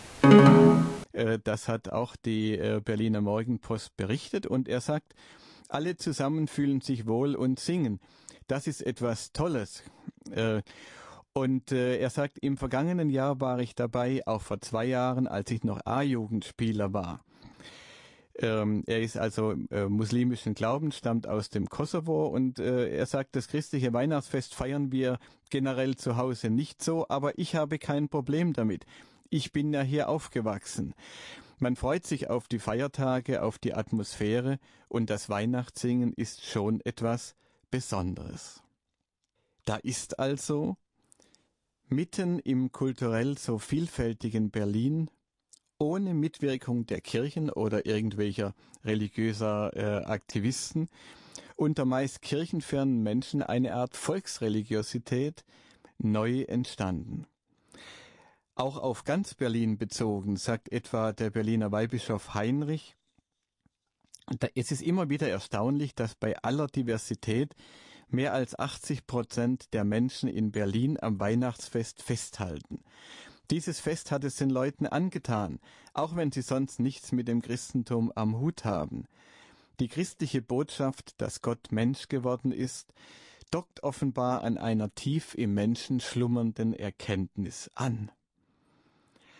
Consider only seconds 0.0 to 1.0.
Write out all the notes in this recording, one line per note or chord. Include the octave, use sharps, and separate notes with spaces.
C#3
G#3
C#3
E2